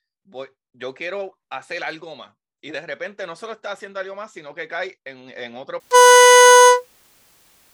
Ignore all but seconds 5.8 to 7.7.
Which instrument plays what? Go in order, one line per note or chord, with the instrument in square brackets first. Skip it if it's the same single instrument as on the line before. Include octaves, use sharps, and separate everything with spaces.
[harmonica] B4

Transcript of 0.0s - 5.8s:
voy, yo quiero hacer algo más. Y de repente no solo estás haciendo algo más, sino que cae en, en otro